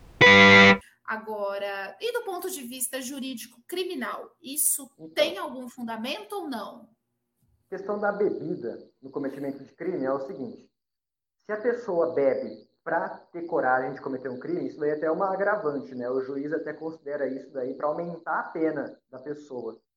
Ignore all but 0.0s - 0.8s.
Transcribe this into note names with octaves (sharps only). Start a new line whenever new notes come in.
G3 B4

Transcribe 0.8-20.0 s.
Agora, e do ponto de vista jurídico criminal, isso então, tem algum fundamento ou não? A questão da bebida no cometimento de crime é o seguinte: se a pessoa bebe para ter coragem de cometer um crime, isso daí até é uma agravante, né? O juiz até considera isso daí para aumentar a pena da pessoa